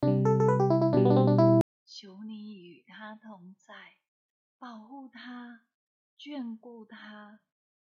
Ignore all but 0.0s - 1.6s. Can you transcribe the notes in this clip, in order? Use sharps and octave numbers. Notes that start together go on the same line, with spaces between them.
C3 G3 D4
A4
A4
B4
G4
E4
E4
B2 G3 D4
B3
D4
C4
D4
E4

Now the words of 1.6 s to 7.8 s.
求你与他同在，保护他，眷顾他。